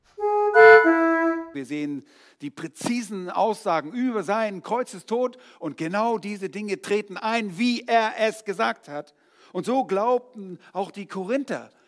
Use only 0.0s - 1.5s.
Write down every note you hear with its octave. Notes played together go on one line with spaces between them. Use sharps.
G#4
A4 F5 B5 F#6
E4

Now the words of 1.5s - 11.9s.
Wir sehen die präzisen Aussagen über seinen Kreuzestod und genau diese Dinge treten ein, wie er es gesagt hat. Und so glaubten auch die Korinther,